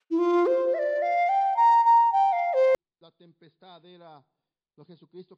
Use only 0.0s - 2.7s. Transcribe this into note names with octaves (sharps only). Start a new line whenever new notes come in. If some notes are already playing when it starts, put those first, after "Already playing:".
E4
F4
C5
E5
D5
F5
G5
A#5
A#5
G5
F5
C5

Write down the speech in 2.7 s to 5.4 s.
la tempestad era lo que Jesucristo